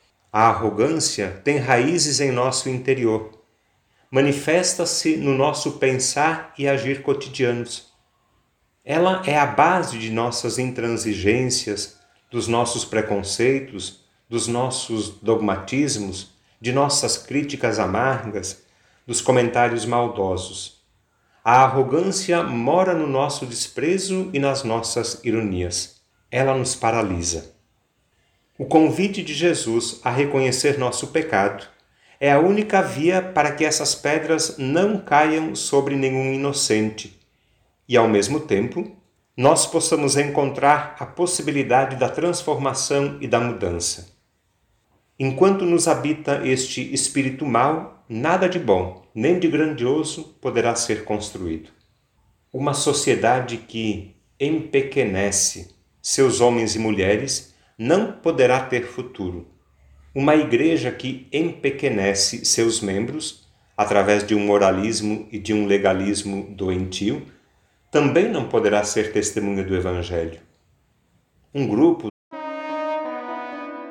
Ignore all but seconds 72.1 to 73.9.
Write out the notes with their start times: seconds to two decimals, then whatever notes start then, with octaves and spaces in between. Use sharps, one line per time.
72.33 C#4 D#4 C#5
72.60 D#5
72.69 D4 D5
73.05 B3 D#4 D#5
73.28 E4 E5
73.52 D4 D5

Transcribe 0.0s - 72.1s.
A arrogância tem raízes em nosso interior. Manifesta-se no nosso pensar e agir cotidianos. Ela é a base de nossas intransigências, dos nossos preconceitos, dos nossos dogmatismos, de nossas críticas amargas, dos comentários maldosos. A arrogância mora no nosso desprezo e nas nossas ironias ela nos paralisa. O convite de Jesus a reconhecer nosso pecado é a única via para que essas pedras não caiam sobre nenhum inocente e, ao mesmo tempo, nós possamos encontrar a possibilidade da transformação e da mudança. Enquanto nos habita este espírito mau, nada de bom, nem de grandioso poderá ser construído. Uma sociedade que empequenece seus homens e mulheres, não poderá ter futuro. Uma igreja que empequenece seus membros através de um moralismo e de um legalismo doentio também não poderá ser testemunha do Evangelho. Um grupo